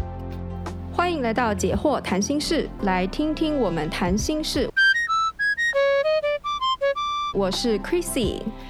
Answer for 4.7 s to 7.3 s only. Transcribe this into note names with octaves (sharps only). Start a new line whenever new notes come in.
G6
A#6
E6
G#6
A#6
C#5
D#5
D5
D6
C6
C#5
D6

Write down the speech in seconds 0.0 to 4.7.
欢迎来到解惑谈心事，来听听我们谈心事。